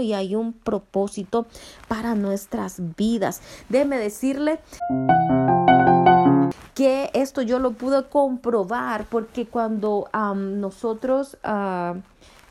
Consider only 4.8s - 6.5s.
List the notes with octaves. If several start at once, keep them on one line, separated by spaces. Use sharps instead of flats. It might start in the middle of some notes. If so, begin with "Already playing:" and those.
Already playing: F5
C3
E3 F#5
C3
F3 G5
C3 F#5
F#5
F3 G5
F3 F#5
C#3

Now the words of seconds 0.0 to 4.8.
y hay un propósito para nuestras vidas. Déjeme decirle